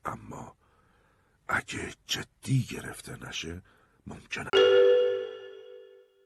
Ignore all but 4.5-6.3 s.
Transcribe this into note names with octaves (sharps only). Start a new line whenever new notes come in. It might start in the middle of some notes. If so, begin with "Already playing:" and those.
G4 A4 B4